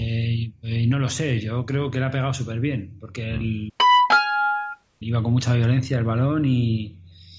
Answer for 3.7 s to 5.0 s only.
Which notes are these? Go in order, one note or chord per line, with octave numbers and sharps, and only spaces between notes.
B5
G#5 F6